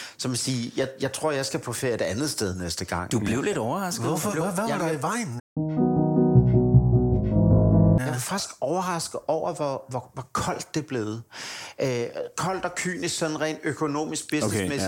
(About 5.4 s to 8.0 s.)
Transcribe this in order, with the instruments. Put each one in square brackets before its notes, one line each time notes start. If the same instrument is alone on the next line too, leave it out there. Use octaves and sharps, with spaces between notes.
[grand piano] D#3
F#3 B3
D#3
F#3 B3
B1
B2 F#3 B3
B1
B2 F#3 B3
G#1
G#2 E3
G#1
G#2 E3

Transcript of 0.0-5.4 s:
så man sige, jeg, jeg tror, jeg skal på ferie et andet sted næste gang. Du blev lidt overrasket. Hvorfor? blev- Hvad, hvad var jeg der blev- i vejen?